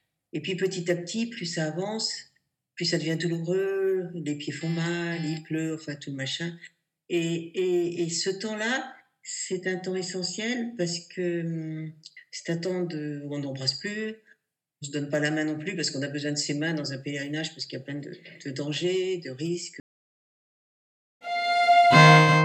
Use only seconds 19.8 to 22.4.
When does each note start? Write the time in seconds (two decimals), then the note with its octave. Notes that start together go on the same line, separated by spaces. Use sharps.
21.28 F5
21.92 D#3 C5